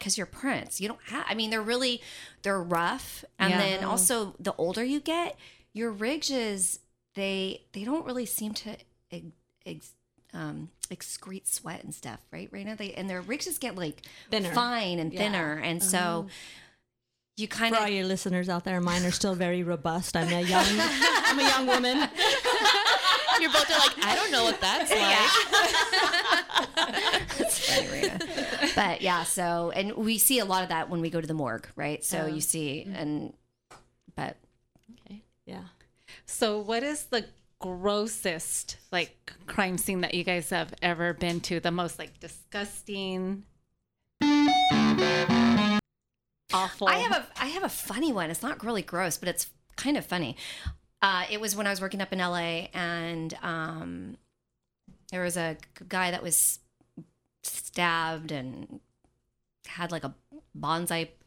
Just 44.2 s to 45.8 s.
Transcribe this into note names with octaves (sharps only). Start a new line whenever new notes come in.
D4
F#5
D3 A3
F#4 C5
A#3 F#4
G#3